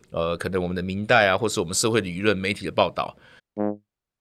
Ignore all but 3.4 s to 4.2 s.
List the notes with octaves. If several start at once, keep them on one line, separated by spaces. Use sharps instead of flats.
G#2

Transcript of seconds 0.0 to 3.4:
呃，可能我们的民代啊，或是我们社会的舆论、媒体的报道，